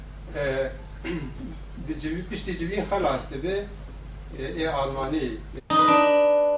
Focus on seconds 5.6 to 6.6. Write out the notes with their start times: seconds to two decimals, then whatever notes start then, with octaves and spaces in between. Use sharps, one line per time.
5.70 D#4
5.79 B4
5.88 D4